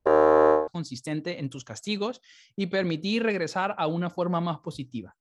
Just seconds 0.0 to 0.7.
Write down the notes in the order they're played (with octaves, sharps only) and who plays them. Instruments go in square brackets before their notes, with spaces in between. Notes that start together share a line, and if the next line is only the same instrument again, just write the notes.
[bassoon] D#2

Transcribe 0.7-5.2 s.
consistente en tus castigos y permitir regresar a una forma más positiva.